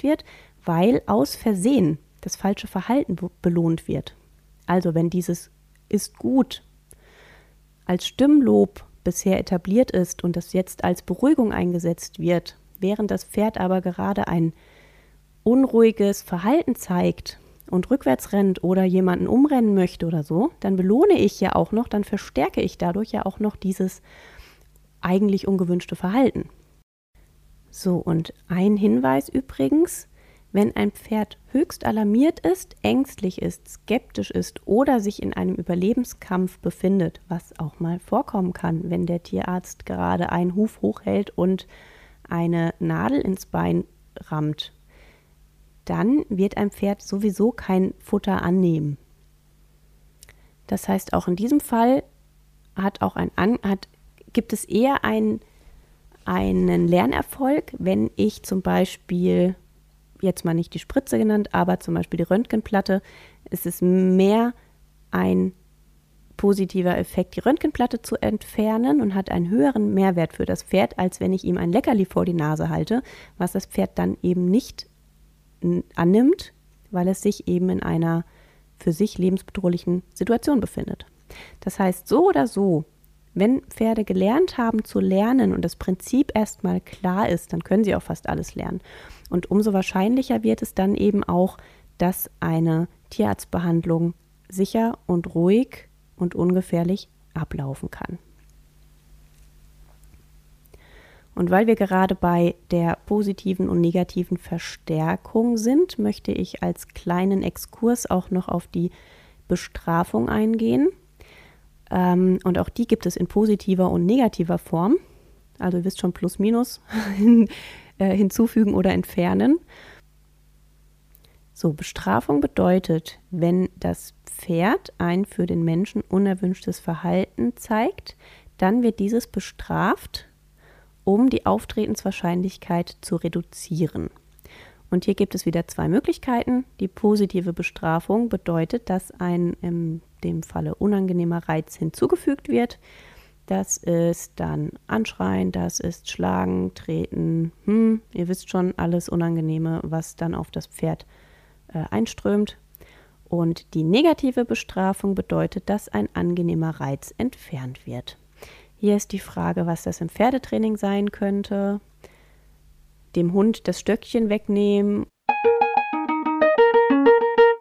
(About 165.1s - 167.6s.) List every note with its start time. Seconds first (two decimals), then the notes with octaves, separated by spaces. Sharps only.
165.29 G#5
165.44 A#4
165.61 G#5
165.77 G#5
165.93 D#4
166.09 D#4
166.26 D#4
166.41 D#5
166.58 A#4
166.74 A#4
166.90 C#4
167.06 A#4
167.21 A#4
167.38 A#4